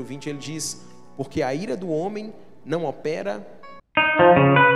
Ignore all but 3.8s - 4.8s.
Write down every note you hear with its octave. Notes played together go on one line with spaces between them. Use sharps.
D#4
F3
C#3
B4